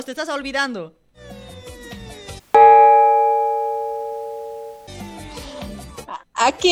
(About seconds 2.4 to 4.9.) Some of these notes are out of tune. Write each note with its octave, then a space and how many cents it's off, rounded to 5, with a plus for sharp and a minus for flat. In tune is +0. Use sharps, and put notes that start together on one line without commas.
A#4 -45 D5 -40 G#5 +0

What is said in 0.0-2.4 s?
Te estás olvidando.